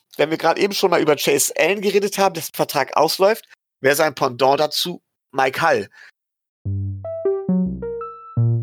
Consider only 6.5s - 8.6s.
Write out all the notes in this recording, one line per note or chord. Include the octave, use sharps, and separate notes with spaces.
G2
E5
G4
F#3
C2
A#4
E6
A#2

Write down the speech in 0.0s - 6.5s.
Wenn wir gerade eben schon mal über Chase Allen geredet haben, dass der Vertrag ausläuft, wäre sein Pendant dazu Mike Hull.